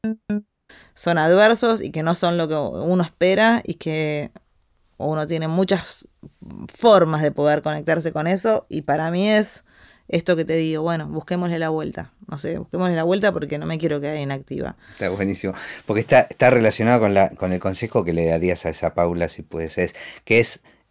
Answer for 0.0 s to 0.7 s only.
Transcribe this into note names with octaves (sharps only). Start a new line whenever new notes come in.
A3
G#3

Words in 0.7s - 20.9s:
son adversos y que no son lo que uno espera y que uno tiene muchas formas de poder conectarse con eso y para mí es esto que te digo, bueno, busquémosle la vuelta. No sé, busquémosle la vuelta porque no me quiero quedar inactiva. Está buenísimo. Porque está, está relacionado con, la, con el consejo que le darías a esa Paula, si puedes, es que es